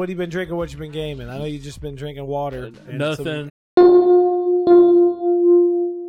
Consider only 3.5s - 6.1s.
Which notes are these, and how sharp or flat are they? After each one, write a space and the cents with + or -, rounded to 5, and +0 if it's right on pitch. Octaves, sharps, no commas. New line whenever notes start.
F4 +40
F4 +0